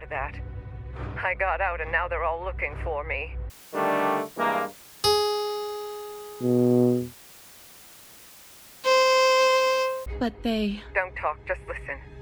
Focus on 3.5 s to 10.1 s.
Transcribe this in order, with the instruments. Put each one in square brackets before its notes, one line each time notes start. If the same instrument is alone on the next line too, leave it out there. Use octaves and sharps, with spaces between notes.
[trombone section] D3 D#3 G3 A3 D4
G2 E3 G#3 A#3
[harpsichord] G#4
[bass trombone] B2
[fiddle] C5